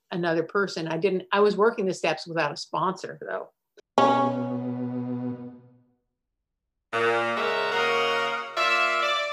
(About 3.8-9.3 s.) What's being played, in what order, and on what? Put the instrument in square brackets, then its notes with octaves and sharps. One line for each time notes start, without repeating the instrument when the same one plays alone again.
[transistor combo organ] B2 [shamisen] C#4
[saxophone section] A#2
C#3 G#3 F#4 A#4 E5
C#3 A#3 F#4 A#4 D#5 F#5
A#3 F4 D5 E5
D5